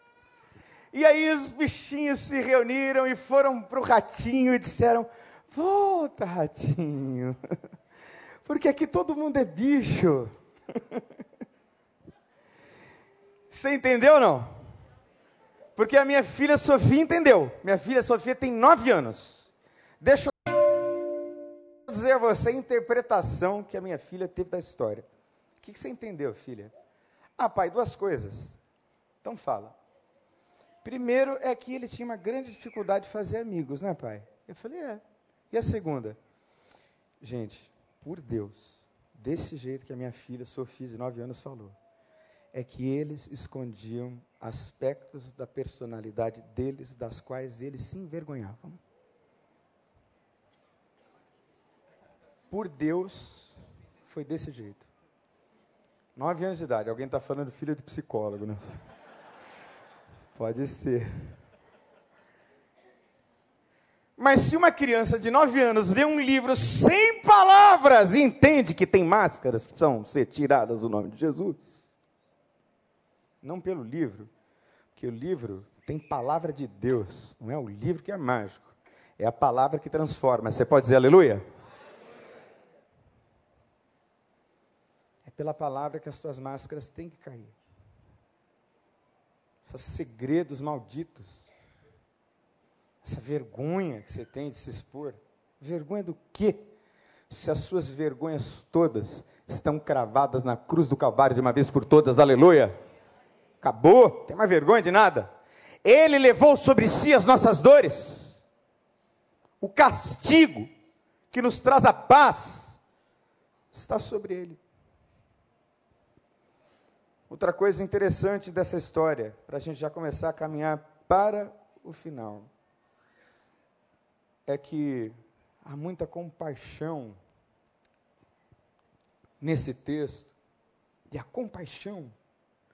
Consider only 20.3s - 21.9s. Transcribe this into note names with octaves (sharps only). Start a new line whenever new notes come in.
D4 F4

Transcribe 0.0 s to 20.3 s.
E aí os bichinhos se reuniram e foram para o ratinho e disseram: Volta, ratinho, porque aqui todo mundo é bicho. Você entendeu ou não? Porque a minha filha Sofia entendeu. Minha filha Sofia tem nove anos. Deixa